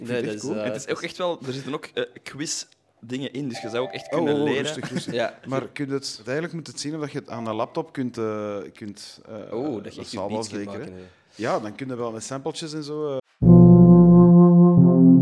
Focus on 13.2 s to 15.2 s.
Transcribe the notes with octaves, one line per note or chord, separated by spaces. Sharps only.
B1 F3
C3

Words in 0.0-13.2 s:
Ik vind Nee, het dat echt is, cool. eh, Het is ook echt wel... Er zitten ook eh, quiz dingen in, dus je zou ook echt Oh, kunnen oh, oh, leren. rustig, rustig. Ja. Maar kun je het, eigenlijk moet het zien of dat je het aan een laptop kunt... eh, kunt eh, Oh, dat je echt je zal wel zeker, maken. Ja, dan kun je wel met sampletjes en zo...